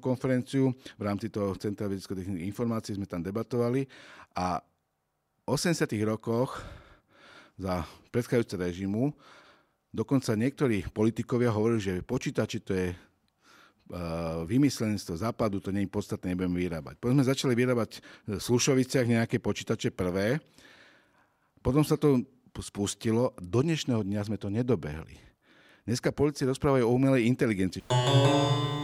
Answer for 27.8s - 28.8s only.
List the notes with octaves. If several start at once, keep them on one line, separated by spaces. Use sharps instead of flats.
B2
C#3
D3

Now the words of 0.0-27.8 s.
konferenciu, v rámci toho Centra vedeckých informácií sme tam debatovali a v 80 rokoch za predchádzajúce režimu Dokonca niektorí politikovia hovorili, že počítači to je vymyslenstvo západu, to nie je podstatné, nebudeme vyrábať. Potom sme začali vyrábať v Slušoviciach nejaké počítače prvé, potom sa to spustilo, do dnešného dňa sme to nedobehli. Dneska policie rozprávajú o umelej inteligencii,